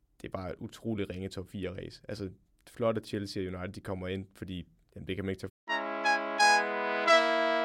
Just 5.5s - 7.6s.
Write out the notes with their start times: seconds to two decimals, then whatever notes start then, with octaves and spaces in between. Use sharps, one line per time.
5.67 G#3 C#4 E4 A#5
6.03 G#5
6.37 G#3 B3 E4 G#5
7.07 A#3 E4 E5